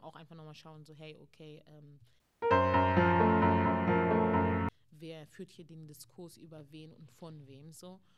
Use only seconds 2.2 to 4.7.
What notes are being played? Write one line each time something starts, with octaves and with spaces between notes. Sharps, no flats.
A#4
F#2 C5
F#2
F3
A3
F#2
F#2
F3 A#4
A3
F#2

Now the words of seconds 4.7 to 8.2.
wer führt hier den Diskurs über wen und von wem so.